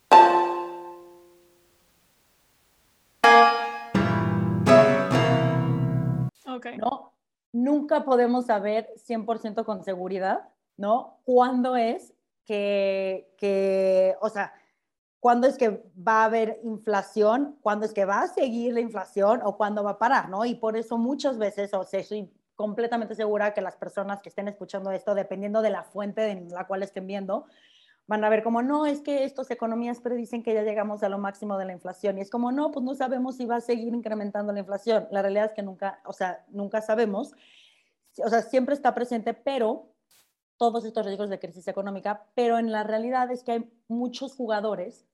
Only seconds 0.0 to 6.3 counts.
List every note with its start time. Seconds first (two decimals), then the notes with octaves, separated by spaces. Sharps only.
0.12 F3 A5
3.24 A#3 G#5
3.95 G2 A#2 E3 G3
4.66 C#3 F#3 G3 B3 C#5 E5
5.11 C2 B2 E3 A#3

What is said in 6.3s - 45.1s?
Okay. ¿no? Nunca podemos saber 100% con seguridad, ¿no? ¿Cuándo es que, que, o sea, cuándo es que va a haber inflación, cuándo es que va a seguir la inflación o cuándo va a parar, ¿no? Y por eso muchas veces, o sea, estoy completamente segura que las personas que estén escuchando esto, dependiendo de la fuente en la cual estén viendo, van a ver como, no, es que estas economías predicen que ya llegamos a lo máximo de la inflación. Y es como, no, pues no sabemos si va a seguir incrementando la inflación. La realidad es que nunca, o sea, nunca sabemos. O sea, siempre está presente, pero todos estos riesgos de crisis económica, pero en la realidad es que hay muchos jugadores,